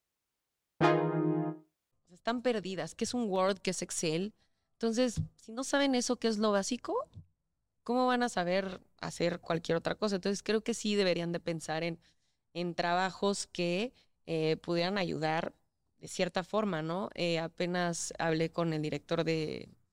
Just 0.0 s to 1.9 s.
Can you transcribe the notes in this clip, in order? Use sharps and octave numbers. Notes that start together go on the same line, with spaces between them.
D#3 E3 D#4 F4 G#4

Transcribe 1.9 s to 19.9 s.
están perdidas, qué es un Word, qué es Excel. Entonces, si no saben eso, qué es lo básico, ¿cómo van a saber hacer cualquier otra cosa? Entonces, creo que sí deberían de pensar en, en trabajos que eh, pudieran ayudar de cierta forma, ¿no? Eh, apenas hablé con el director de